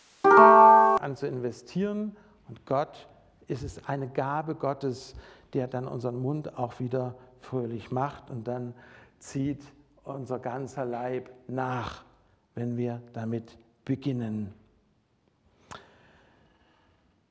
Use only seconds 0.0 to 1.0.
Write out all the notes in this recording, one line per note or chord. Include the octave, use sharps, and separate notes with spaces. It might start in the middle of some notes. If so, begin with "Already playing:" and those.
G4
A#4
A3